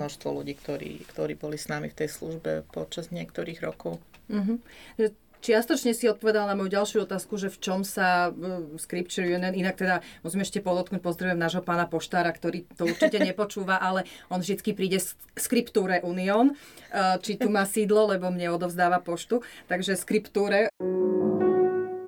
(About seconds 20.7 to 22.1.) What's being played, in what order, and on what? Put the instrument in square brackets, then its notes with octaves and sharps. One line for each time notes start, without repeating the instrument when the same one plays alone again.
[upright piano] F#3
G#2
A1
F#4